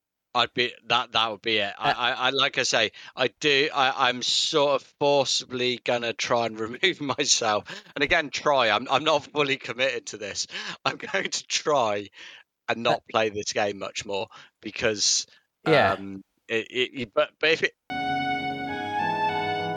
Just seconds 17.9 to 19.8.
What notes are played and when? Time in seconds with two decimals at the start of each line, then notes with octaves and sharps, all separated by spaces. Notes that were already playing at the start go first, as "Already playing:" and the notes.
Already playing: F#1 E2 C#3 G#3 C#4 F#5
18.08 F#1
18.38 E2 C#3 G#3 C#4
18.69 G#2 G#5
18.99 E3 G#3 B3 E4 A5
19.29 G#2 F#5
19.59 E3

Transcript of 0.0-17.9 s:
I'd be that that would be it. I, I, I like I say, I do. I, I'm sort of forcibly gonna try and remove myself. And again, try. I'm I'm not fully committed to this. I'm going to try and not play this game much more because Yeah. Um, it, it- but but if it